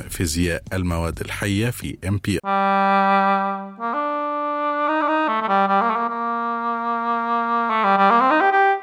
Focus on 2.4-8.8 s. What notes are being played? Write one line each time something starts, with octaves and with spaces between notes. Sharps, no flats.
G3
A#3
D4
D#4
D4
D#4
A3
A3
G3
G3
A#3
A3
A#3
A#3
A3
G3
G3
A#3
C4
D#4
G4
G4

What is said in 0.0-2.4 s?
فيزياء المواد الحية في MPI